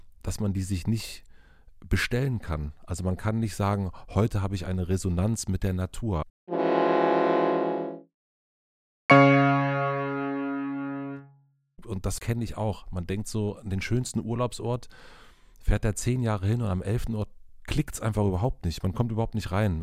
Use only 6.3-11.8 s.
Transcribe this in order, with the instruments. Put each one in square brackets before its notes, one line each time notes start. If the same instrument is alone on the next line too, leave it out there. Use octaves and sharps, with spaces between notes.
[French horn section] E3 F3 G#3 C#4 F#4
[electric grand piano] C#3 C#5 F5 C#6 C#7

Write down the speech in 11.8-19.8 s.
Und das kenne ich auch. Man denkt so, an den schönsten Urlaubsort fährt er zehn Jahre hin und am elften Ort klickt es einfach überhaupt nicht. Man kommt überhaupt nicht rein.